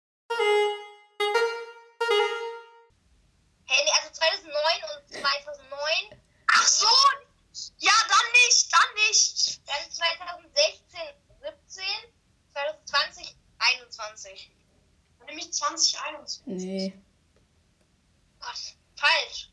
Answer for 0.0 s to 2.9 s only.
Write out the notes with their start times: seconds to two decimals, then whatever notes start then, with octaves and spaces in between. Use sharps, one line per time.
0.30 A#4
0.39 G#4
1.20 G#4
1.34 A#4
2.01 A#4
2.10 G#4
2.19 A#4